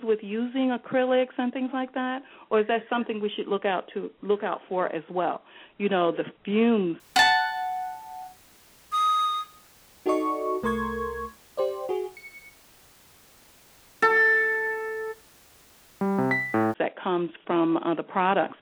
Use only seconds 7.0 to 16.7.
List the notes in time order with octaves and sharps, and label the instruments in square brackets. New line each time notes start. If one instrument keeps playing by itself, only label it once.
[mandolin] F#5 A5
[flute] D#6
[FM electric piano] D#4 F#4 A4 D5 D#5 C#6
C2 A3 A#4 C6 C#6 G#6
G4 C5 D5
F#4 G#4
C#7
[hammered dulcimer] A4
[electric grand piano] G3
C3
B6
A2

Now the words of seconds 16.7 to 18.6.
that comes from uh, the products